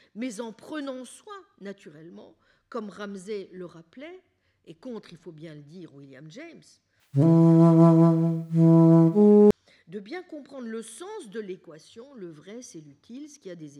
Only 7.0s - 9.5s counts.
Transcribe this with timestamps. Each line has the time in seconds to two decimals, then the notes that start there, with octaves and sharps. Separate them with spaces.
7.14 C#3
7.22 E3
8.50 E3
9.14 G#3